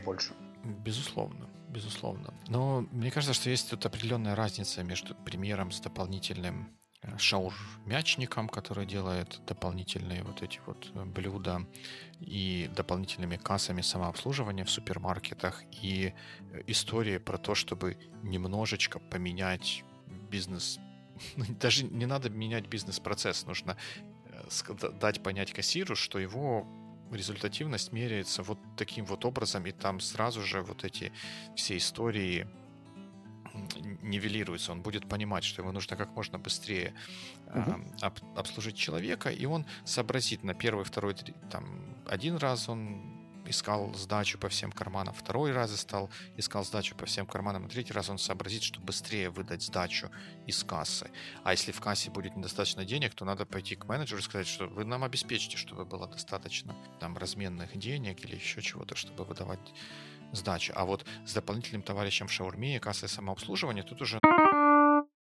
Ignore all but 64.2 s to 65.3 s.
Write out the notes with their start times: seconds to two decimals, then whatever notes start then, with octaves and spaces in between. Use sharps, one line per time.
64.24 D#4
64.31 F4
64.38 D#4
64.45 G4
64.52 D4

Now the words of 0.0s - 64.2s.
больше. Безусловно, безусловно. Но мне кажется, что есть тут определенная разница между примером с дополнительным э, шаурмячником, который делает дополнительные вот эти вот э, блюда и дополнительными кассами самообслуживания в супермаркетах и э, истории про то, чтобы немножечко поменять бизнес даже не надо менять бизнес-процесс, нужно э, дать понять кассиру, что его результативность меряется вот таким вот образом, и там сразу же вот эти все истории нивелируются, он будет понимать, что ему нужно как можно быстрее угу. э, об, обслужить человека, и он сообразит на первый, второй, там, один раз он искал сдачу по всем карманам, второй раз стал искал сдачу по всем карманам, и третий раз он сообразит, что быстрее выдать сдачу из кассы. А если в кассе будет недостаточно денег, то надо пойти к менеджеру и сказать, что вы нам обеспечите, чтобы было достаточно там разменных денег или еще чего-то, чтобы выдавать сдачи. А вот с дополнительным товарищем в шаурме и кассой самообслуживания тут уже